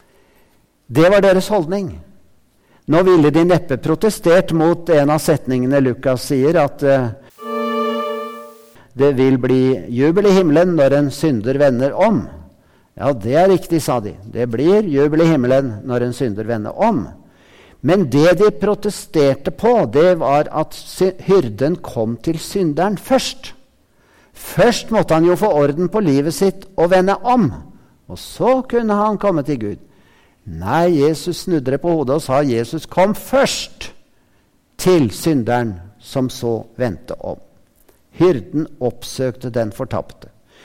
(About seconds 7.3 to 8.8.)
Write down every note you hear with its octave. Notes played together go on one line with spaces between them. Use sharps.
A#3 A4 D5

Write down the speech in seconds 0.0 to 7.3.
Det var deres holdning. Nå ville de neppe protestert mot en av setningene Lukas sier, at uh,